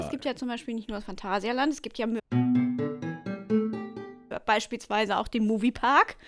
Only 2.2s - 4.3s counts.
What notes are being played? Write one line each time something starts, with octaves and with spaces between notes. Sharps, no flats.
B2
C3
D3
E3
G3
A3
G4
G4